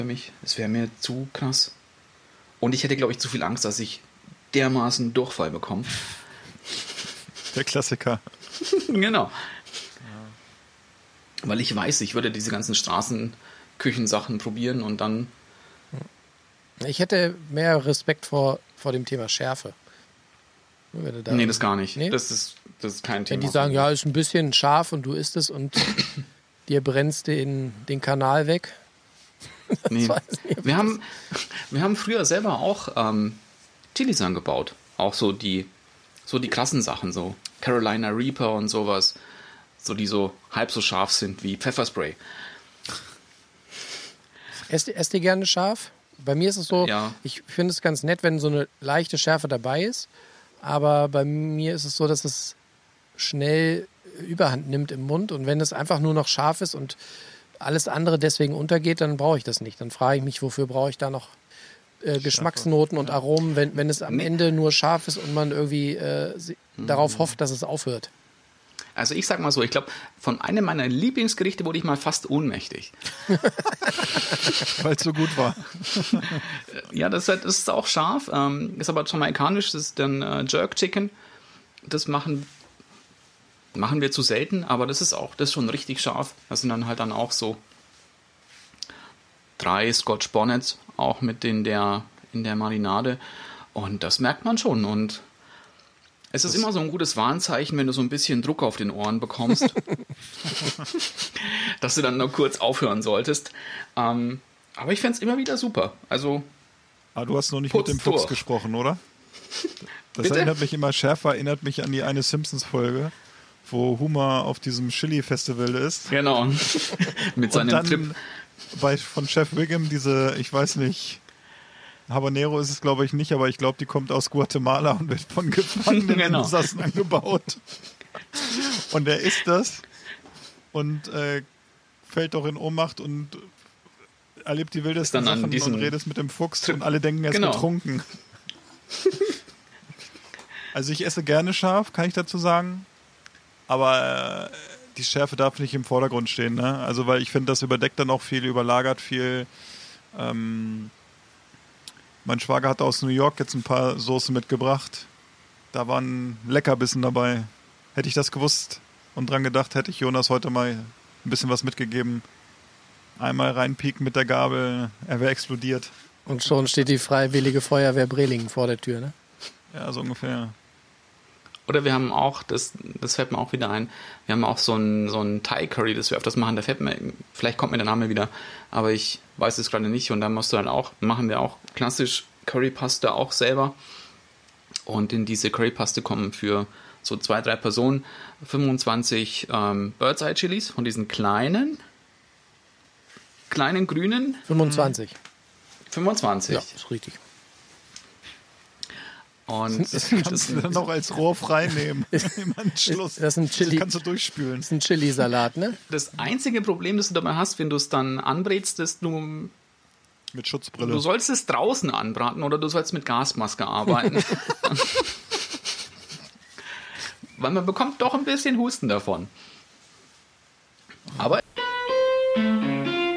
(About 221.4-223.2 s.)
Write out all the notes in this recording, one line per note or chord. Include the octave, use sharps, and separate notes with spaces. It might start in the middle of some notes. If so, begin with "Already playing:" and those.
B4
C5
A3
C#3
F4